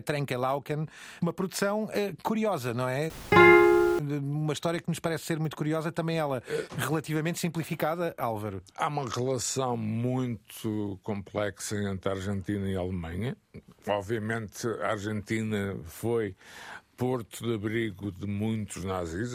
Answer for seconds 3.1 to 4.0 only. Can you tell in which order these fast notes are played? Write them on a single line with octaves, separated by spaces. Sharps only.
G#4 F4 F5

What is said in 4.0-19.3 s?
Uma história que nos parece ser muito curiosa, também ela relativamente simplificada, Álvaro. Há uma relação muito complexa entre a Argentina e a Alemanha. Obviamente, a Argentina foi porto de abrigo de muitos nazis.